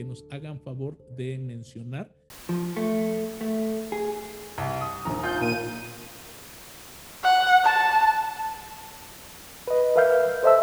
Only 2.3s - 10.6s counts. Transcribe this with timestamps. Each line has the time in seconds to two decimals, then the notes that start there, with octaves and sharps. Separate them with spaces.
2.49 F3
2.77 A3
3.41 A3
3.92 G#4
4.58 C2
4.81 D#6
5.05 A#1 D#2 A#5
5.23 F4 G6
5.40 A#2 D#7
7.24 F#5
7.65 A5
9.68 B4 D#5
9.96 A#4 B4 E5 F5 F6 G6
10.43 A4 C5 D#5 E5 A5 E6